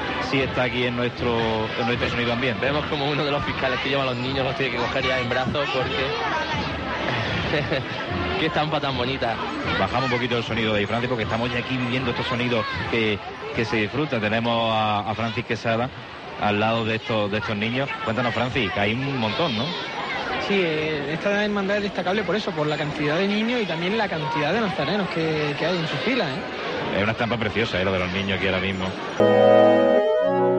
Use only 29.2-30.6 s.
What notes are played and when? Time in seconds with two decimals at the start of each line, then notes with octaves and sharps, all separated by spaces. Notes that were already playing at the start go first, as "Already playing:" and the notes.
Already playing: A2 G#3 B3 D#5
29.94 G#4
30.04 A4
30.13 B4
30.22 B2 F#3 C#4 C#5
30.37 B4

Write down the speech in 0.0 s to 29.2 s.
sí está aquí en nuestro, en nuestro sonido ambiente. Vemos como uno de los fiscales que lleva a los niños los tiene que coger ya en brazos porque... Qué estampa tan bonita. Bajamos un poquito el sonido de ahí, Francis, porque estamos ya aquí viviendo estos sonidos que, que se disfrutan. Tenemos a, a Francis Quesada al lado de estos, de estos niños. Cuéntanos, Francis, que hay un montón, ¿no? Sí, eh, esta hermandad es destacable por eso, por la cantidad de niños y también la cantidad de nazarenos que, que hay en sus filas. ¿eh? Es una estampa preciosa, ¿eh? lo de los niños aquí ahora mismo,